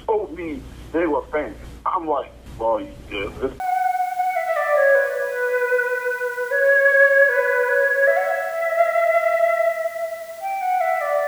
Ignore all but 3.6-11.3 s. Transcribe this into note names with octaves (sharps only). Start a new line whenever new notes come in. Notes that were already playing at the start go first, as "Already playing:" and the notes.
Already playing: F#5
F#5
E5
E5
D5
C#5
B4
C#5
B4
C#5
E5
F#5
E5
G5
F#5
E5
D5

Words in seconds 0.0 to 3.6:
told me they were fans. I'm like, well, it's